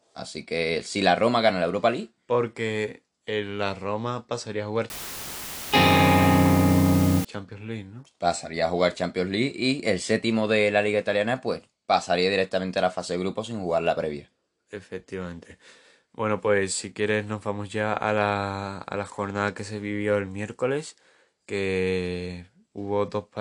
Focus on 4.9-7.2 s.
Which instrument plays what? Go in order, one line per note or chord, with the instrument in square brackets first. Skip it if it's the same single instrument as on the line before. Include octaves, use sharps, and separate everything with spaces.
[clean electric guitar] F#2 D#3 C4 G#4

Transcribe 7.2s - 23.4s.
Champions League, ¿no? pasaría a jugar Champions League y el séptimo de la Liga Italiana, pues pasaría directamente a la fase de grupo sin jugar la previa. Efectivamente. Bueno, pues si quieres nos vamos ya a la, a la jornada que se vivió el miércoles, que hubo dos,